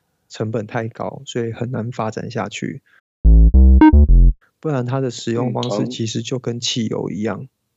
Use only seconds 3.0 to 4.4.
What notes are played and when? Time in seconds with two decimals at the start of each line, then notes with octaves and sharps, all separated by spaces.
3.25 A1
3.54 C2
3.81 D#4
3.93 D2
4.09 F1